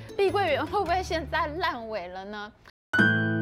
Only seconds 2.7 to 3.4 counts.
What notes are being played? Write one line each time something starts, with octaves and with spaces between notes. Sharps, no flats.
F#6
A2 E3 G6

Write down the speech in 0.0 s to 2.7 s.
碧桂园会不会现在烂尾了呢？